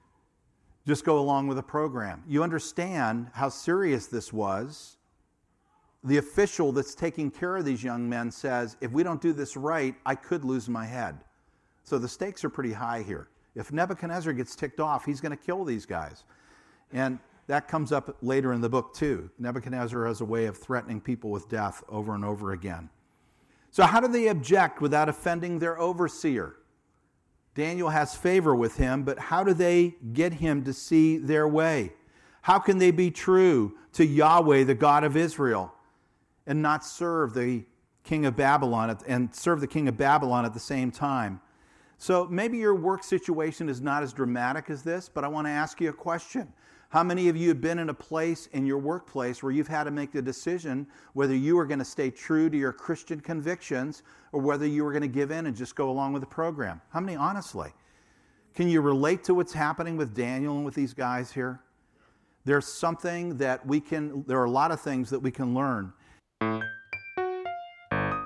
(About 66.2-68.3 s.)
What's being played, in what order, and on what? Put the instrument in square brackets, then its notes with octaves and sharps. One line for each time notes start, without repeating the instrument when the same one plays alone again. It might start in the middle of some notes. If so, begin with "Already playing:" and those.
[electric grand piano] A2
G6
D7
F#4
F5
G1
D#6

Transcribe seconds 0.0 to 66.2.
just go along with the program. You understand how serious this was. The official that's taking care of these young men says, if we don't do this right, I could lose my head. So the stakes are pretty high here. If Nebuchadnezzar gets ticked off, he's going to kill these guys. And that comes up later in the book, too. Nebuchadnezzar has a way of threatening people with death over and over again. So, how do they object without offending their overseer? Daniel has favor with him, but how do they get him to see their way? How can they be true to Yahweh, the God of Israel, and not serve the king of Babylon and serve the king of Babylon at the same time? So maybe your work situation is not as dramatic as this, but I want to ask you a question. How many of you have been in a place in your workplace where you've had to make the decision whether you are going to stay true to your Christian convictions or whether you are going to give in and just go along with the program? How many, honestly? Can you relate to what's happening with Daniel and with these guys here? There's something that we can, there are a lot of things that we can learn.